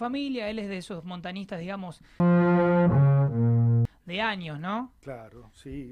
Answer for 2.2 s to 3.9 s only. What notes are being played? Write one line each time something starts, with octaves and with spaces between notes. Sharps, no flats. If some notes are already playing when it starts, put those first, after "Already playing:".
Already playing: F3
C#3
A#2